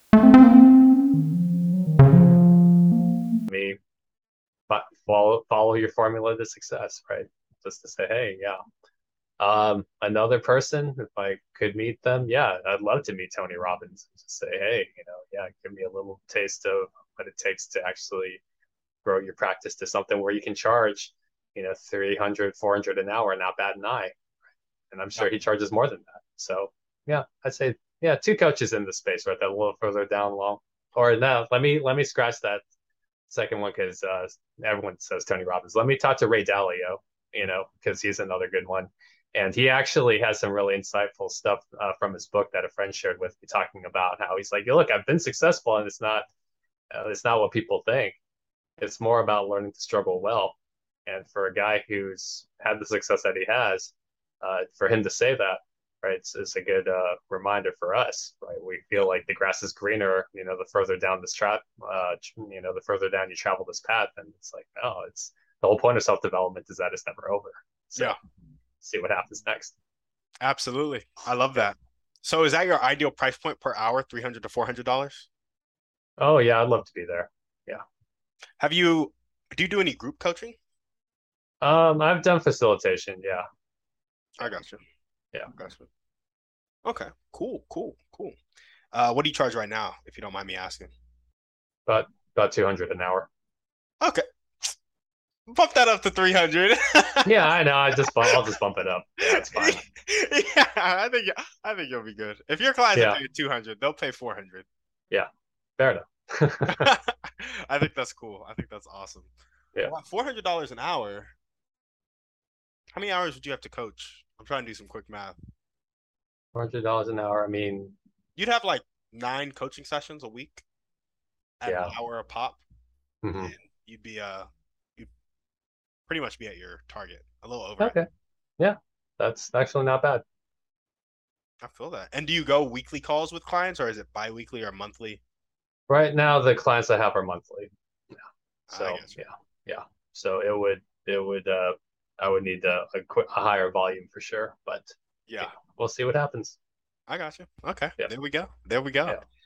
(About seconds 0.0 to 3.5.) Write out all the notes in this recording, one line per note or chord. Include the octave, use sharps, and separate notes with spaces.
A3
C4
C4
A#3
C4
C#4
D#3
F3
F#3
D#3
C#3
F3
A#3
A3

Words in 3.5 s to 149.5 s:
me follow follow your formula to success, right? Just to say, hey, yeah, um, another person, if I could meet them, yeah, I'd love to meet Tony Robbins just say, hey, you know, yeah, give me a little taste of what it takes to actually grow your practice to something where you can charge, you know, 300, 400 an hour, not bad an eye. And I'm sure he charges more than that. So, yeah, I'd say, yeah, two coaches in the space, right? That a little further down long. Or no, let me let me scratch that second one because uh, everyone says Tony Robbins. Let me talk to Ray Dalio, you know, because he's another good one and he actually has some really insightful stuff uh, from his book that a friend shared with me, talking about how he's like, "Look, I've been successful, and it's not, uh, it's not what people think. It's more about learning to struggle well." And for a guy who's had the success that he has, uh, for him to say that, right, it's, it's a good uh, reminder for us, right? We feel like the grass is greener, you know, the further down this track, uh, you know, the further down you travel this path, and it's like, no, it's the whole point of self development is that it's never over. So, yeah see what happens next. Absolutely. I love that. So is that your ideal price point per hour, 300 to $400? Oh yeah, I'd love to be there. Yeah. Have you do you do any group coaching? Um, I've done facilitation, yeah. I got you. Yeah. I got you. Okay. Cool, cool, cool. Uh, what do you charge right now, if you don't mind me asking? About about two hundred an hour. Okay bump that up to 300 yeah i know i just bump, i'll just bump it up yeah it's fine yeah i think i think you'll be good if your clients yeah. pay 200 they'll pay 400 yeah fair enough i think that's cool i think that's awesome yeah $400 an hour how many hours would you have to coach i'm trying to do some quick math $400 an hour i mean you'd have like nine coaching sessions a week at yeah. an hour a pop mm-hmm. you'd be uh you pretty much be at your target, a little over. Okay. Yeah, that's actually not bad. I feel that. And do you go weekly calls with clients, or is it bi-weekly or monthly? Right now, the clients I have are monthly. Yeah. So yeah, yeah. So it would it would uh I would need a, a, a higher volume for sure, but yeah. yeah, we'll see what happens. I got you. Okay, yeah. there we go. There we go. Yeah.